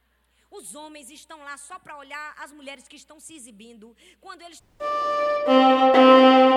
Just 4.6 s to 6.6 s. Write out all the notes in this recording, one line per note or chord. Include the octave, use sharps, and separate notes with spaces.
D5
C4
C4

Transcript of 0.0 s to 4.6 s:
Os homens estão lá só para olhar as mulheres que estão se exibindo, quando eles